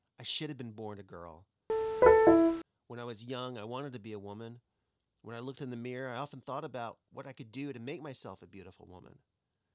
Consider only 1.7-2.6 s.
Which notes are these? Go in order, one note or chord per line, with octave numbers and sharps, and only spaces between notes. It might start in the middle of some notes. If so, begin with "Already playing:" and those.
Already playing: A4
B4
A4
E4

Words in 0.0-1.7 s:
I should have been born a girl.